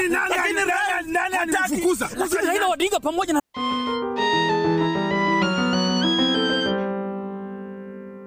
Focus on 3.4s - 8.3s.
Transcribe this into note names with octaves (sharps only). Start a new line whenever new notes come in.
B3 C6
B3
A#4
G4
G#3 A#5
E3
G#3 A5
E3
E4 A#5
G3
G3 B5
E4
F#3 F6
B3
F#3 F#6
B3
E4 G#6
C4
A4 G6
C5
G3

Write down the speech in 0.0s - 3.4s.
Lakini nani- nani alimfukuza? Lakini Raila Odinga pamoja na